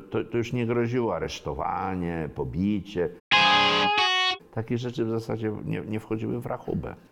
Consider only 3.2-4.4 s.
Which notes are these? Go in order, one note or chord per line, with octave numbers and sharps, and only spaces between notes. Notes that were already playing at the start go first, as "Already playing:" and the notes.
G2 G#4 C5
F#4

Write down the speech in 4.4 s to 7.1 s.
Takie rzeczy w zasadzie nie, nie wchodziły w rachubę.